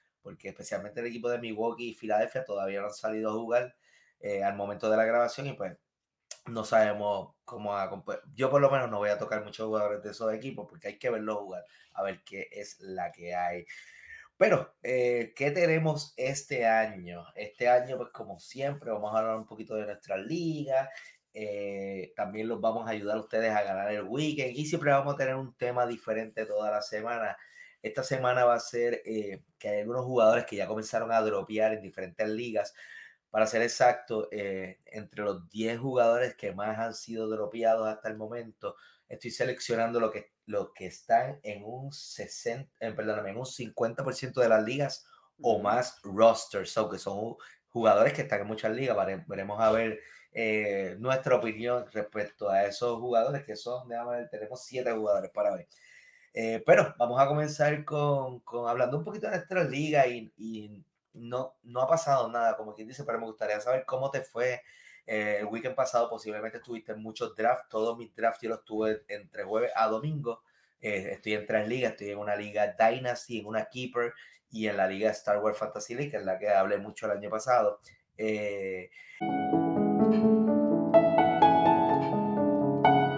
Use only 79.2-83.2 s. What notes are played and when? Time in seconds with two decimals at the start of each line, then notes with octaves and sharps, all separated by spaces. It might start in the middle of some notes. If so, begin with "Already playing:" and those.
Already playing: E3 G#3 F#5
79.28 C#4
79.53 E3
79.76 G#3
79.99 A3
80.23 A3
80.47 D4
80.71 E3
80.94 E3 E5
81.18 E3 F#5
81.42 E3 G#5
81.65 E3 A5
81.89 C#3 A5
82.13 G#3
82.37 D4
82.61 C#3
82.84 C#3 F#5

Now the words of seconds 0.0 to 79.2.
porque especialmente el equipo de Milwaukee y Filadelfia todavía no han salido a jugar eh, al momento de la grabación y pues no sabemos cómo a Yo por lo menos no voy a tocar muchos jugadores de esos equipos porque hay que verlos jugar, a ver qué es la que hay. Pero, eh, ¿qué tenemos este año? Este año, pues como siempre, vamos a hablar un poquito de nuestra liga. Eh, también los vamos a ayudar a ustedes a ganar el weekend y siempre vamos a tener un tema diferente toda la semana. Esta semana va a ser eh, que hay algunos jugadores que ya comenzaron a dropear en diferentes ligas para ser exacto, eh, entre los 10 jugadores que más han sido dropeados hasta el momento, estoy seleccionando lo que, lo que están en un 60, eh, perdóname, en un 50% de las ligas o más rosters, que son jugadores que están en muchas ligas. Veremos a ver eh, nuestra opinión respecto a esos jugadores que son, déjame ver, tenemos 7 jugadores para ver. pero vamos a comenzar con, con, hablando un poquito de nuestra liga y, y no, no ha pasado nada, como quien dice, pero me gustaría saber cómo te fue eh, el weekend pasado. Posiblemente estuviste en muchos drafts, todos mis drafts yo los tuve entre jueves a domingo. Eh, estoy en tres ligas, estoy en una liga Dynasty, en una Keeper y en la liga Star Wars Fantasy League, que es la que hablé mucho el año pasado. Eh,